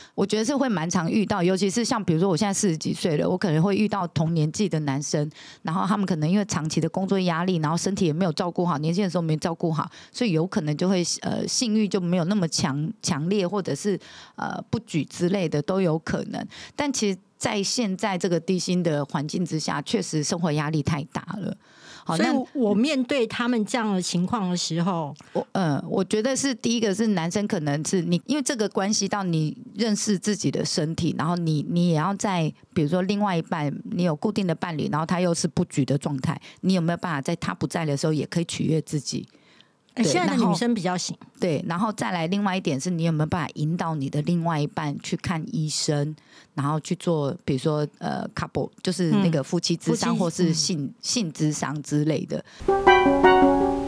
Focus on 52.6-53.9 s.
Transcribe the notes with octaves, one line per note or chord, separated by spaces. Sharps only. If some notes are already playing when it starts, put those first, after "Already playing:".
G4
F#4 G5 B5
C#4
F#4 F#5 A#5
C#4
G4